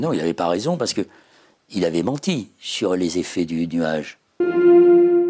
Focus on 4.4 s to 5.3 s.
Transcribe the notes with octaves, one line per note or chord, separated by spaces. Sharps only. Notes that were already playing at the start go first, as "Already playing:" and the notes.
Already playing: F4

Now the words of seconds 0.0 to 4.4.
Non, il n'avait pas raison parce que il avait menti sur les effets du nuage.